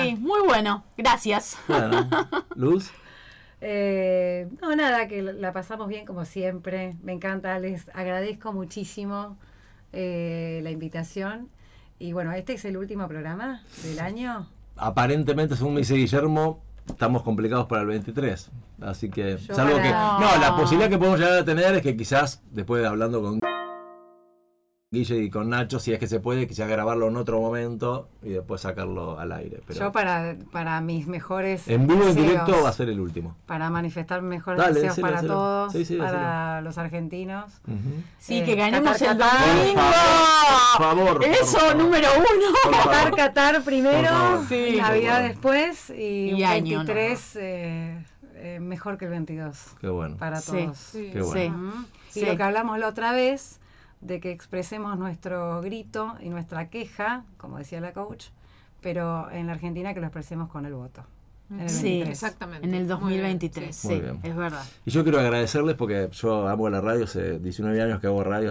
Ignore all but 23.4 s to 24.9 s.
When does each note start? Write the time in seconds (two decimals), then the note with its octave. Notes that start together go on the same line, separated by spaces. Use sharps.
23.42 F4 D#5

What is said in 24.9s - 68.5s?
Guille y con Nacho, si es que se puede, quizás grabarlo en otro momento y después sacarlo al aire. Pero Yo para, para mis mejores en vivo, en deseos, directo, va a ser el último. Para manifestar mejores Dale, deseos decilo, para decilo. todos, Sí, sí, para los argentinos. Sí, Eh, que ganemos Qatar, el domingo. Por favor, por Eso, favor. número uno. Qatar, Qatar primero. Navidad después y, Y un año 23 eh, eh, mejor que el 22 Qué bueno. para todos. Sí. Qué bueno. Sí. Y lo que hablamos la otra vez, de que expresemos nuestro grito y nuestra queja, como decía la coach, pero en la Argentina que lo expresemos con el voto. En el Sí, 23. Exactamente. En el Muy bien, 2023, sí. Muy sí, bien. es verdad. Y yo quiero agradecerles porque yo amo la radio, hace 19 años que hago radio,